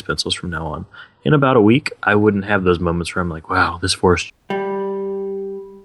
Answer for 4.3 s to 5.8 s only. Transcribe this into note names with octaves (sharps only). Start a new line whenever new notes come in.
G3